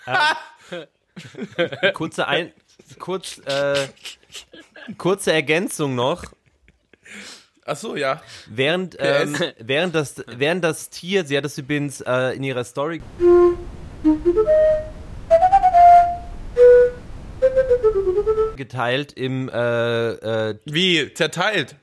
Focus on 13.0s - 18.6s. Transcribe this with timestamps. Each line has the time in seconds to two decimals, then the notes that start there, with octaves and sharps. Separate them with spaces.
13.21 F4
14.04 D#4
14.25 F4
14.36 A4
14.46 D#5
15.31 E5
15.41 F#5
15.52 G5
15.63 F#5
15.73 F5
16.58 B4
17.42 C5
17.56 C5
17.69 B4
17.83 A4
17.94 G4
18.05 F#4
18.15 G#4
18.26 A4
18.36 A4